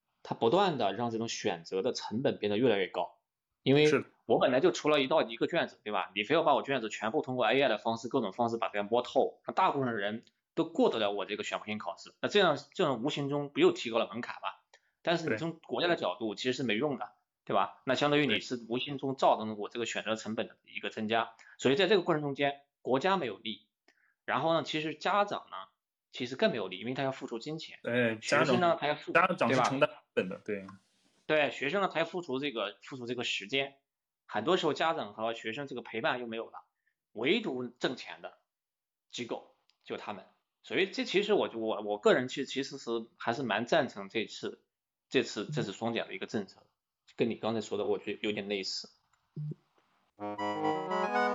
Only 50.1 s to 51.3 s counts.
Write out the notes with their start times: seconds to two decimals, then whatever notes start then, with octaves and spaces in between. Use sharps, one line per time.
50.20 G#2
50.38 G#2 B5
50.55 D#3
50.64 B5
50.74 F#3
50.90 G#3 B5
51.03 B3 G#5
51.15 F#5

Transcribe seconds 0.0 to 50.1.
它不断的让这种选择的成本变得越来越高。因为我本来就出了一道一个卷子，对吧？你非要把我卷子全部通过 AI 的方式、各种方式把它摸透，那大部分人都过得了我这个选拔性考试，那这样这样无形中不又提高了门槛吗？但是你从国家的角度其实是没用的。对吧？那相当于你是无形中造成了我这个选择成本的一个增加，所以在这个过程中间，国家没有利，然后呢，其实家长呢，其实更没有利，因为他要付出金钱。对，学生呢，他要付，家长是承担本的，对。对，学生呢，他要付出这个付出这个时间，很多时候家长和学生这个陪伴又没有了，唯独挣钱的机构就他们，所以这其实我我我个人其实其实是还是蛮赞成这次这次这次双减的一个政策。跟你刚才说的，我觉得有点类似。